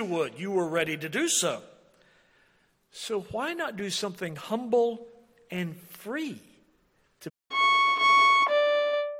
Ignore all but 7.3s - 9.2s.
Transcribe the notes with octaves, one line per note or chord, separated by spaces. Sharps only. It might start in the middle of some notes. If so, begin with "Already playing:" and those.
C#6
C#6
D5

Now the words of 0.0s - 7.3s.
would. You were ready to do so. So why not do something humble and free to